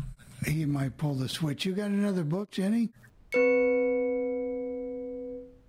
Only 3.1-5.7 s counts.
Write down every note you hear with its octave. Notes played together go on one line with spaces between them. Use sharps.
C4 B4 C#7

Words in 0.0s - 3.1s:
he might pull the switch. You got another book, Jenny?